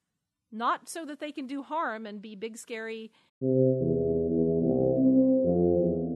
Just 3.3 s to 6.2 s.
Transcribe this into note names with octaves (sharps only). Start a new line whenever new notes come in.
C3
E2
E2
C2
C4
F2
E2